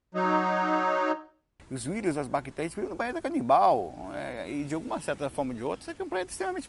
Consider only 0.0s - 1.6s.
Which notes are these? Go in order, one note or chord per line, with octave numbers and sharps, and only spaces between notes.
F#3 D#4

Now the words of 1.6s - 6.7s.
Os vírus, as bactérias vivem no planeta canibal. É, e de alguma certa forma ou de outra, isso aqui é um planeta extremamente